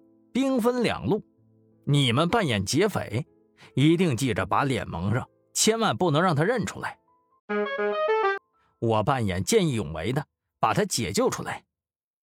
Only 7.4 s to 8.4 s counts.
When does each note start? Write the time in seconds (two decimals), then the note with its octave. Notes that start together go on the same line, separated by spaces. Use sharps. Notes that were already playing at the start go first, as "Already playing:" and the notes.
7.50 G#3
7.66 C#5
7.78 G#3
7.92 D#5
8.08 A4
8.23 G4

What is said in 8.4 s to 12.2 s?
我扮演见义勇为的，把他解救出来。